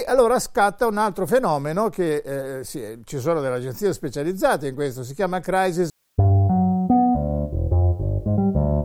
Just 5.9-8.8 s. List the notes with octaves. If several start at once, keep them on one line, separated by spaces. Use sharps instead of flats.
G2
F#3
B3
D2
E1
F2
G1
G#2
G3
D2